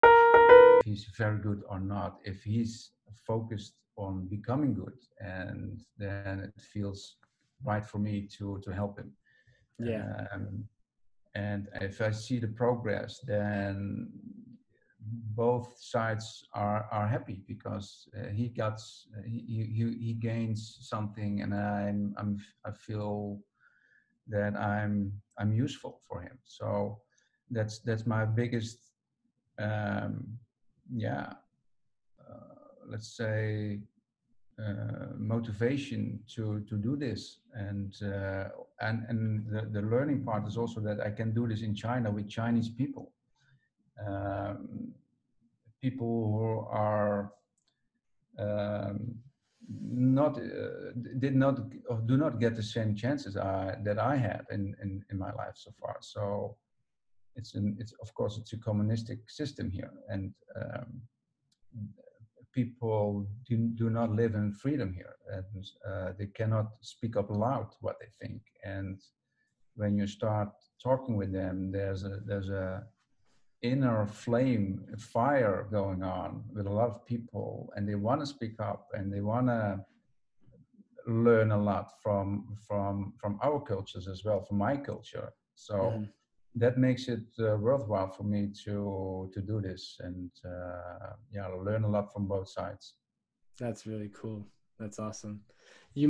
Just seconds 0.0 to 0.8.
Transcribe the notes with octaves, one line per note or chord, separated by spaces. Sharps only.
A#4
A#4
B4